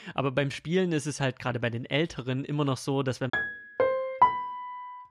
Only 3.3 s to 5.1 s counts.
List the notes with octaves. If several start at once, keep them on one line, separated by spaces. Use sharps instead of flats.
G#6
C5
B5